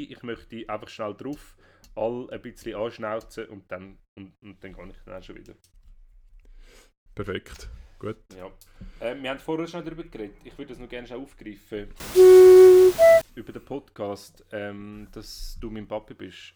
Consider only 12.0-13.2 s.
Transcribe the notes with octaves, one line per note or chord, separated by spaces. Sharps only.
F#4
E5